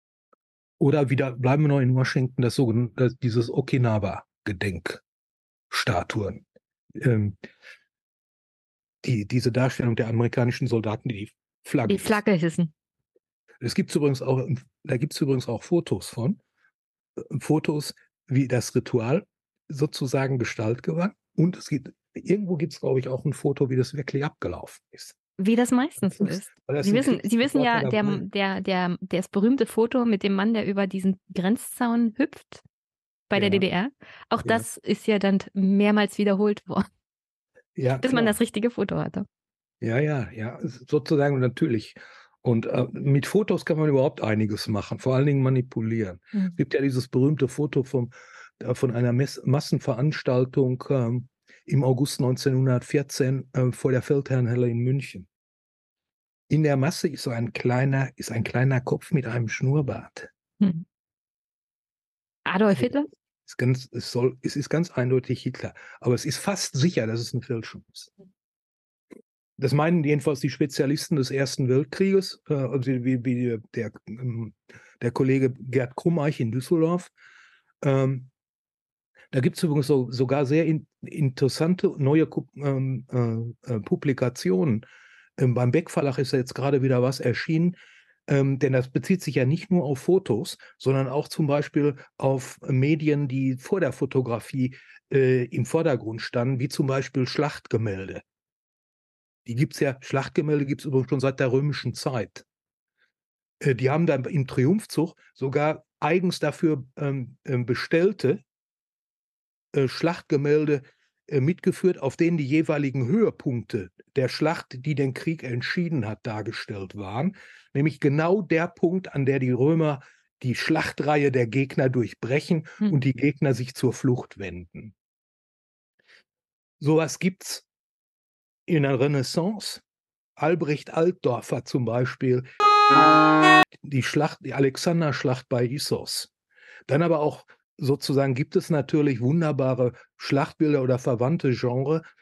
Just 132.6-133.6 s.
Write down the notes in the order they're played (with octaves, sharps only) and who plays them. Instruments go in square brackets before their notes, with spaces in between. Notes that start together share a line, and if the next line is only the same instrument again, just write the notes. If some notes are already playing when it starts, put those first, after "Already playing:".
Already playing: [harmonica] G#4
[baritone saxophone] C#3
D#3
[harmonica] F#4